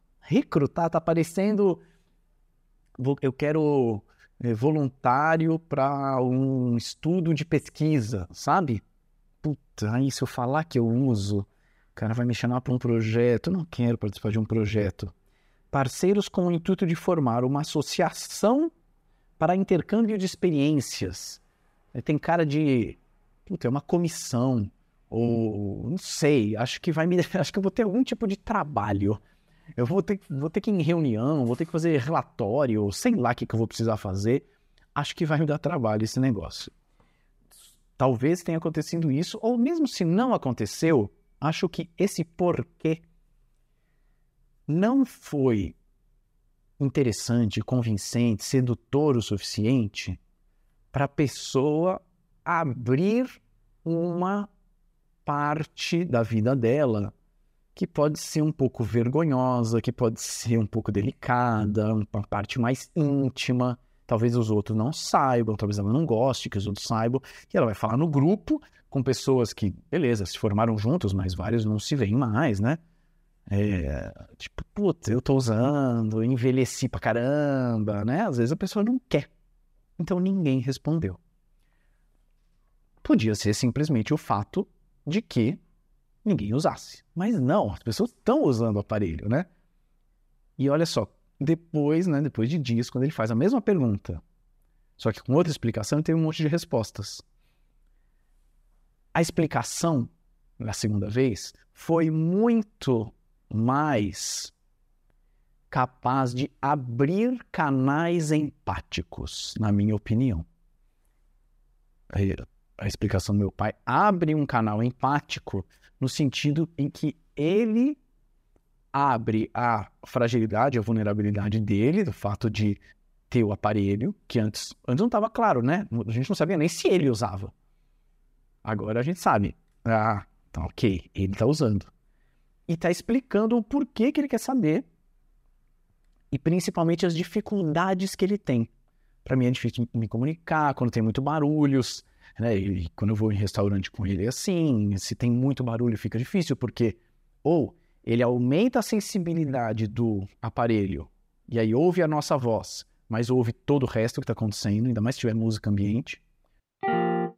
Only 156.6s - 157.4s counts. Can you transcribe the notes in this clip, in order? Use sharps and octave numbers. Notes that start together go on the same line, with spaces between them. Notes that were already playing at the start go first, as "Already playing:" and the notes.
F3 A#3 G4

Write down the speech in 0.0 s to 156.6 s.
Recrutar está parecendo. Eu quero é, voluntário para um estudo de pesquisa, sabe? Puta, aí se eu falar que eu uso, o cara vai me chamar para um projeto. Eu não quero participar de um projeto. Parceiros com o intuito de formar uma associação para intercâmbio de experiências. Tem cara de. Puta, é uma comissão. Ou não sei, acho que vai me. Acho que eu vou ter algum tipo de trabalho. Eu vou ter, vou ter que ir em reunião, vou ter que fazer relatório, sei lá o que, que eu vou precisar fazer. Acho que vai me dar trabalho esse negócio. Talvez tenha acontecido isso, ou mesmo se não aconteceu, acho que esse porquê não foi interessante, convincente, sedutor o suficiente para a pessoa abrir uma parte da vida dela que pode ser um pouco vergonhosa, que pode ser um pouco delicada, uma parte mais íntima. Talvez os outros não saibam, talvez ela não goste que os outros saibam. E ela vai falar no grupo com pessoas que, beleza, se formaram juntos, mas vários não se veem mais, né? É, tipo, putz, eu tô usando, envelheci pra caramba, né? Às vezes a pessoa não quer. Então ninguém respondeu. Podia ser simplesmente o fato de que ninguém usasse. Mas não, as pessoas estão usando o aparelho, né? E olha só, depois, né, depois de dias, quando ele faz a mesma pergunta, só que com outra explicação, tem um monte de respostas. A explicação, na segunda vez, foi muito mais capaz de abrir canais empáticos, na minha opinião. A explicação do meu pai abre um canal empático no sentido em que ele abre a fragilidade, a vulnerabilidade dele, do fato de ter o aparelho, que antes, antes não estava claro, né? A gente não sabia nem se ele usava. Agora a gente sabe. Ah, tá ok, ele está usando e está explicando o porquê que ele quer saber e principalmente as dificuldades que ele tem. Para mim é difícil me comunicar quando tem muito barulhos, né? E quando eu vou em restaurante com ele é assim, se tem muito barulho fica difícil porque ou ele aumenta a sensibilidade do aparelho e aí ouve a nossa voz, mas ouve todo o resto que está acontecendo, ainda mais se tiver música ambiente,